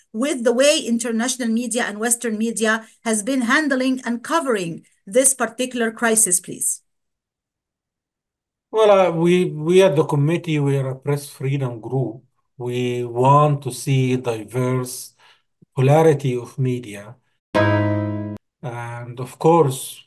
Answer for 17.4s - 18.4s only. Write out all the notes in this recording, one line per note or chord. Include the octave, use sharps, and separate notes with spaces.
G#2 D#4 E4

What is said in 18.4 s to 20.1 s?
and of course,